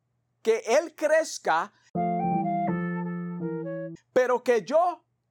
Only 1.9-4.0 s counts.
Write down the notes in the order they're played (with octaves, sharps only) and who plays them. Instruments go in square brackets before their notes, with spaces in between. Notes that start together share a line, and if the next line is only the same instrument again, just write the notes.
[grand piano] F3 A3 [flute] F5
[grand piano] F3 [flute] G5
[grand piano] E3 G3
[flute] F5
[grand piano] F3 [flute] A4
[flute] A4
[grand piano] E3 [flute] A#4
[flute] C#5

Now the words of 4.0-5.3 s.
pero que yo